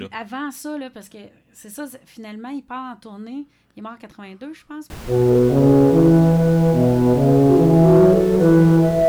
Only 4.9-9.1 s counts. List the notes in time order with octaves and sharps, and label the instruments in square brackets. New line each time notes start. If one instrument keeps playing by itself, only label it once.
[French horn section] B2 [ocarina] B4
[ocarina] A4
B4
[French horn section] C#3
[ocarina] B4
[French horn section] E3
E3
B2
C#3
[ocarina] F#4
[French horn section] E3 [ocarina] E4
[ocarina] F#4
[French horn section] F#3
[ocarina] A4
[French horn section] E3 [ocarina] B4
[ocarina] E5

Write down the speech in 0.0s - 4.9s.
Là. Avant ça, là, parce que c'est ça, finalement, il part en tournée. Il est mort en 82, je pense.